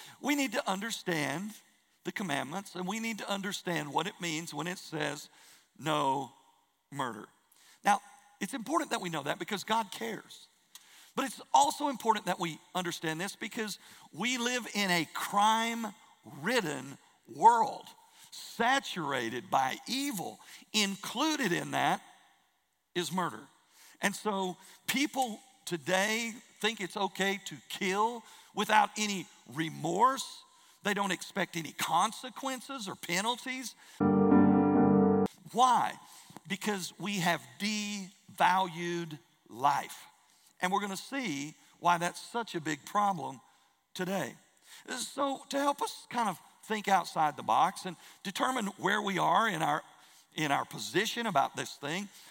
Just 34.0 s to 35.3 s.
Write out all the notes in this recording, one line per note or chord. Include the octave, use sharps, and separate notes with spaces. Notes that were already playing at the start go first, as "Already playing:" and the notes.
Already playing: G2 D3 G3 A#3
G2 D3 G3 A#3
G2 D3 G3 A#3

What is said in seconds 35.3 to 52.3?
Why? Because we have devalued life. And we're going to see why that's such a big problem today. So, to help us kind of think outside the box and determine where we are in our, in our position about this thing,